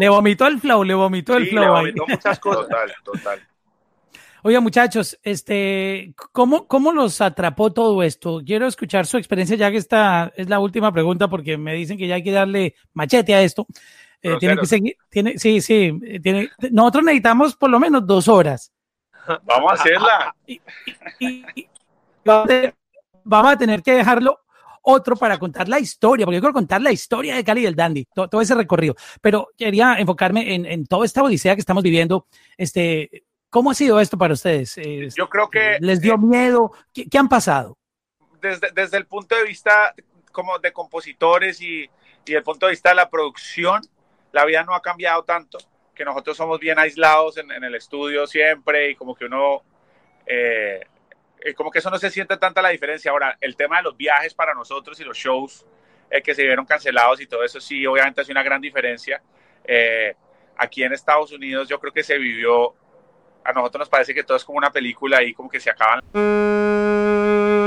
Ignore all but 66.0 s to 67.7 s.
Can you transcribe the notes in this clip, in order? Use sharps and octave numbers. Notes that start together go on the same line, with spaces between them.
G#3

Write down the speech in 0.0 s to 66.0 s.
Le vomitó el flow, le vomitó el flow. Le vomitó muchas cosas. Total, total. Oye, muchachos, este, ¿cómo, ¿cómo los atrapó todo esto? Quiero escuchar su experiencia, ya que esta es la última pregunta, porque me dicen que ya hay que darle machete a esto. Eh, tiene que seguir, tiene, sí, sí, tiene, nosotros necesitamos por lo menos dos horas. Vamos a hacerla. Y, vamos a tener que dejarlo otro para contar la historia, porque yo quiero contar la historia de Cali y del Dandy, todo, ese recorrido. Pero quería enfocarme en, en, toda esta odisea que estamos viviendo. Este, ¿Cómo ha sido esto para ustedes? Yo creo que... ¿Les dio miedo? ¿Qué, han pasado? Desde, desde, el punto de vista como de compositores y, y el punto de vista de la producción, la vida no ha cambiado tanto, que nosotros somos bien aislados en, el estudio siempre y como que uno... Eh, eh, como que eso no se siente tanta la diferencia. Ahora, el tema de los viajes para nosotros y los shows eh, que se vieron cancelados y todo eso, sí, obviamente hace una gran diferencia. aquí en Estados Unidos yo creo que se vivió a nosotros nos parece que todo es como una película y como que se acaban